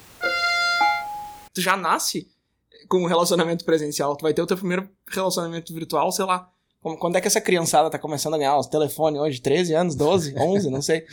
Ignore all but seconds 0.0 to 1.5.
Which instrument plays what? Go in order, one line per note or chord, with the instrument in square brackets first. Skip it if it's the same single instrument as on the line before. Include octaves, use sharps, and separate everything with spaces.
[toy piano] B4 C5 [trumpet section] F5
[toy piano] G#5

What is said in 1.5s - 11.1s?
Tu já nasce com um relacionamento presencial, tu vai ter o teu primeiro relacionamento virtual, sei lá, quando é que essa criançada tá começando a ganhar os telefones hoje? 13 anos, 12, 11, não sei.